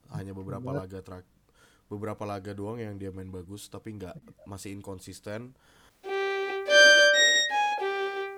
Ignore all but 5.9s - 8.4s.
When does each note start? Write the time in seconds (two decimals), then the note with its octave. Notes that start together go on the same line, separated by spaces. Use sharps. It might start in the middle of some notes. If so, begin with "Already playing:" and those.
6.06 G4
6.68 D5 G6
7.15 A#6
7.51 G#5
7.81 G4